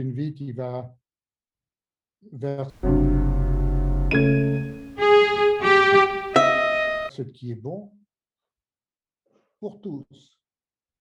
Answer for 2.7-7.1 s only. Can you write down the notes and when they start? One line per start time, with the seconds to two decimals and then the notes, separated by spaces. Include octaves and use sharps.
2.83 F#1 G2 C3 F#3
4.11 C#2 A3 C#4 G#6 D#7
5.01 G#4
5.65 G4
6.36 D#5 E5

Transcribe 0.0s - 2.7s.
une vie qui va vers